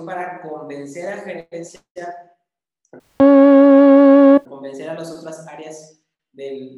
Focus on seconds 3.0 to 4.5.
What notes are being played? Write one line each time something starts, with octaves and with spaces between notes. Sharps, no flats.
C#4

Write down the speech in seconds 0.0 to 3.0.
para convencer a gerencia, a